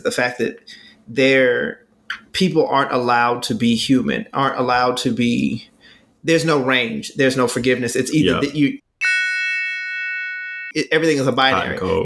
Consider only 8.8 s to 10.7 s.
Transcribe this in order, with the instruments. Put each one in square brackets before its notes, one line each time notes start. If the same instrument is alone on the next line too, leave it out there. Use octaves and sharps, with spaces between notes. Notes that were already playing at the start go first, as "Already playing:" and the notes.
[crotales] F#6 A#6 C#7 E7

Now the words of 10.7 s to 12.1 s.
it, everything is a binary cold,